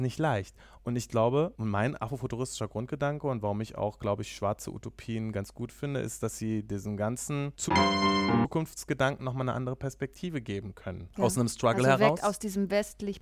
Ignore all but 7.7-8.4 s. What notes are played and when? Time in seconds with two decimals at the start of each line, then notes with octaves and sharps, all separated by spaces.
7.71 F2
7.75 G2 C6
8.02 G2
8.28 A#2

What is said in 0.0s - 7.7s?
nicht leicht. Und ich glaube, mein afrofuturistischer Grundgedanke und warum ich auch, glaube ich, schwarze Utopien ganz gut finde, ist, dass sie diesen ganzen